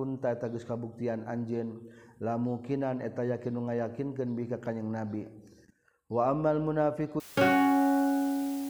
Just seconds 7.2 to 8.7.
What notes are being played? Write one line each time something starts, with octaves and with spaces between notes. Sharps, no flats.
C#4 F#4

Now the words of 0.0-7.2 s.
kunta eta geus kabuktian anjeun. Lamukinan eta yakin ngayakinkeun bika kanjing Nabi. wa amal munafiku